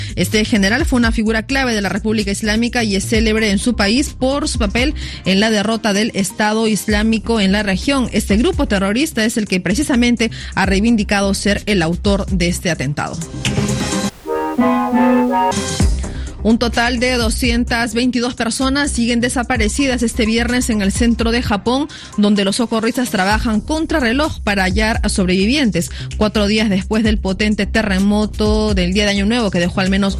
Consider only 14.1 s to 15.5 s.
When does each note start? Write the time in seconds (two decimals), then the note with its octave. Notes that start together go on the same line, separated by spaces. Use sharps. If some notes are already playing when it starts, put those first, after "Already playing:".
14.25 D#4 G4 A#4 C#5
14.58 B3 B4 E5 G#5 C6
14.93 B3 G#4 C5 F5 A5
15.27 G#4 C#5 F#5 A#5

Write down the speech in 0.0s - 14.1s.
Este general fue una figura clave de la República Islámica y es célebre en su país por su papel en la derrota del Estado Islámico en la región. Este grupo terrorista es el que precisamente ha reivindicado ser el autor de este atentado.